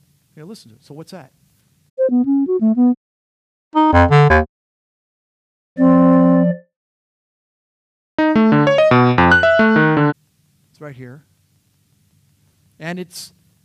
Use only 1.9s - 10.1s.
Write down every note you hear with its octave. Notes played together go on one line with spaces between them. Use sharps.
C5
B3
C#4
F#4
A3
B3
D#4
F2
D3
D#2
F3 C4 D5
D#4
A3
D3
C#5
D#5
B2
F2
F#6
E5
A3
D#3
D3